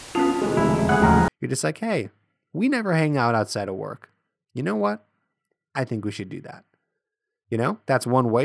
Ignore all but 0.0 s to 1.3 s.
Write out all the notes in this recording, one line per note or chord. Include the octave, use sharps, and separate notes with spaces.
B3 C#4 F4 A5 D#6 F7
E1 E3 G#3
F1 E4
C#3 G#4 F#5 F#6
D#2 G#2 C#3 F3 A3 G5 A#5 F6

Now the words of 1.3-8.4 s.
You're just like, hey, we never hang out outside of work. You know what? I think we should do that. You know, that's one way.